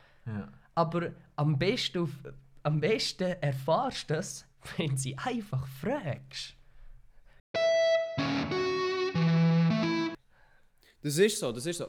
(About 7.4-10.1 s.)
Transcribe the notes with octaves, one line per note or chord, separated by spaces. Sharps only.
E5
D#2 C#4
F#4
E3
A3
E4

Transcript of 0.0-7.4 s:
Ja. Aber am besten, auf, am besten erfahrst du das, wenn sie einfach fragst.